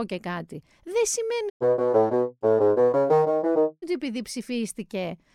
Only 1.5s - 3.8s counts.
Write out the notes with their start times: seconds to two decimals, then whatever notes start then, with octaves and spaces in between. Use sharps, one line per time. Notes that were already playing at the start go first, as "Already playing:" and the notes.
1.61 B2
1.78 B2
1.94 A2
2.11 B2
2.43 A2
2.60 G#2
2.77 B2
2.93 C#3
3.10 D#3
3.27 D#3
3.42 E3
3.55 D#3